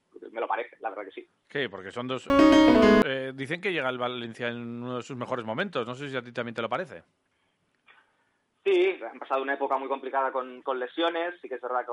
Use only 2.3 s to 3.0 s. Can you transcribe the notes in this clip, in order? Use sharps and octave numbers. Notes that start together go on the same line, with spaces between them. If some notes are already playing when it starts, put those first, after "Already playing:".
Already playing: C#4
D#4
D#4
B3
A3
G#3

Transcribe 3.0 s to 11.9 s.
eh, dicen que llega el Valencia en uno de sus mejores momentos. No sé si a ti también te lo parece. Sí, han pasado una época muy complicada con, con lesiones, sí que es verdad que